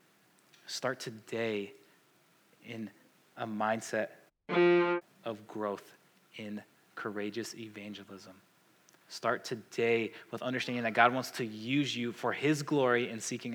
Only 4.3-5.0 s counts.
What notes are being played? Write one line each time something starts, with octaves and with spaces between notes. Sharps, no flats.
F3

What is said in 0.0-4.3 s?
start today in a mindset